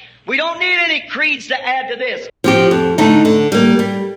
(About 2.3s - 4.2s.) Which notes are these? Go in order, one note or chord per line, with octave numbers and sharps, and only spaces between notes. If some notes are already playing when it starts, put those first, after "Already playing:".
F3 C4 G4
F2
D3 A3 D#4
D3
G3 A#3
G3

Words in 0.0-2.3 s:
We don't need any creeds to add to this.